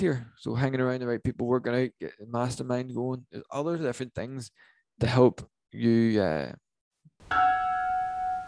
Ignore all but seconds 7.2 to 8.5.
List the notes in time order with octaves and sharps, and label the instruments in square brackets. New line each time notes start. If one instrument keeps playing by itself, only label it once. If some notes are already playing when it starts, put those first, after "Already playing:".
[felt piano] F#5 E6 F6 G#6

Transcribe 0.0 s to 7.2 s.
here. So hanging around the right people, working out, getting mastermind going. There's other different things to help you, uh,